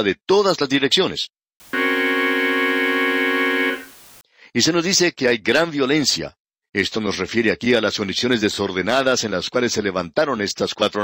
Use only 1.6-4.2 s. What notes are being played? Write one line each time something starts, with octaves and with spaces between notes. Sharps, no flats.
C4 C#4 F#4 A#4